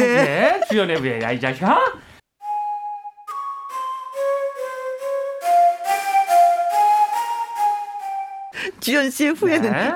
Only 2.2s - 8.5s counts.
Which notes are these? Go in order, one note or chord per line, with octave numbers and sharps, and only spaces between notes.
G#5
D#6
C#6
C6
C#5
C5
C#5
F5
G5
F5
G#5
A#5
G#5
G5